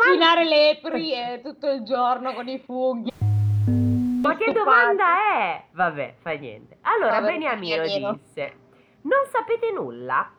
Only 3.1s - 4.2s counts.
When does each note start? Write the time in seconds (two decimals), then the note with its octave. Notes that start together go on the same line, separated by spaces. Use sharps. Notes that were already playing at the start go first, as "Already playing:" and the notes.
3.22 G#2
3.68 B3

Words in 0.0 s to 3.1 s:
cucinare lepri eh, tutto il giorno con i funghi.